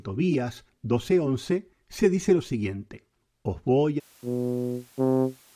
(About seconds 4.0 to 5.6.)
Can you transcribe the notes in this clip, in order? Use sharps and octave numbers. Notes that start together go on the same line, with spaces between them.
B2
C3